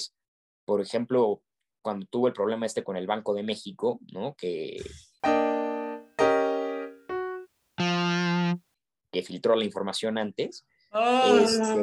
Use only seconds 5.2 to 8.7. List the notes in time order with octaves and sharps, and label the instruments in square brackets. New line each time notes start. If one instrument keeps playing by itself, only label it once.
[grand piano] A#3 D4 D#5 G5
C#4 G4 A#4 D#5
F#4
[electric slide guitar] F3